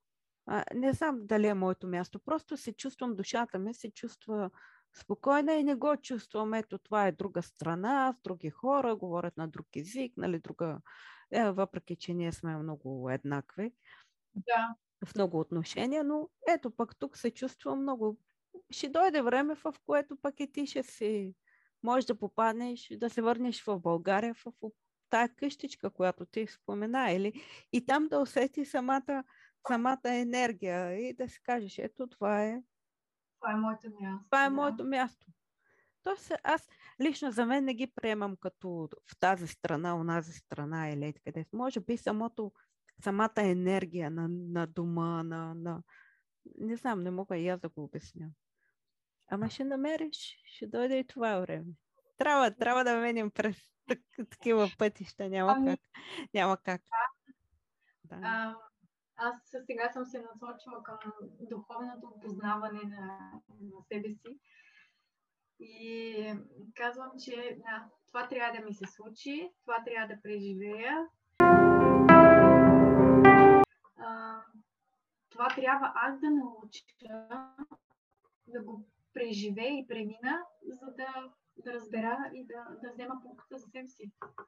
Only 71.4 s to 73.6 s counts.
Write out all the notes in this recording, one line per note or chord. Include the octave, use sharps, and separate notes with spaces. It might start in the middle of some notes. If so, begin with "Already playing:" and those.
Already playing: E2 C3 G3 C4 F4
E2
C3 G3 C4
E2 E4
C3 G3 C4
E2
C3 G3 C4
D3 G4